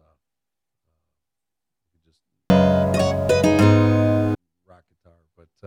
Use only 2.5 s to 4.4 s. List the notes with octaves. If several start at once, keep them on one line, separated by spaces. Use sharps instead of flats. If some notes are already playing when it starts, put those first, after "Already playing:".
Already playing: F#2 C#3 G#3 B4 D#5
D#5
C#5 F#5
B4 D#5
D#4 G#4
G#2 G#3 B3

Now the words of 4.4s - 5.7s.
rock guitar. But